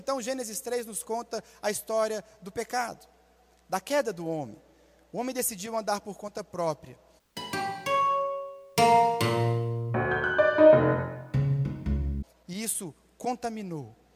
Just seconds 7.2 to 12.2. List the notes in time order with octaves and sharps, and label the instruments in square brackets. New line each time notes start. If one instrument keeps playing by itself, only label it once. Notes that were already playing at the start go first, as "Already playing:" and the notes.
[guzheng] B5
G4
C#5
A#3
A#2
[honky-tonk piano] D2
G6
F#6
D5
D#4
F1
[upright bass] C#3
D#4
C#2